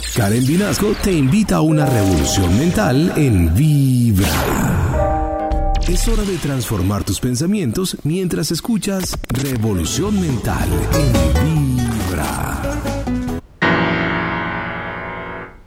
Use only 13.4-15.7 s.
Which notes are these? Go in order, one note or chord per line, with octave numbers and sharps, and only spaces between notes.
A#1 F#2 E3 A#6